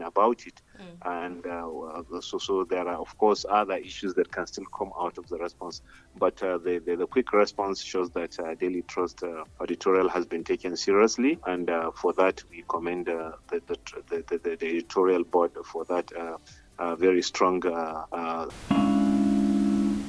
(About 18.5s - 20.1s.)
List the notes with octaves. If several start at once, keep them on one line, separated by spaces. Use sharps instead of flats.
G#3 C#4 D4 E4 F5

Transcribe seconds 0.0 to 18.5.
about it? Mm. And uh, so, so there are, of course, other issues that can still come out of the response. But uh, the, the, the, quick response shows that uh, Daily Trust editorial has been taken seriously, and for that we commend the, the, the, the, editorial board for that uh, very strong uh, uh,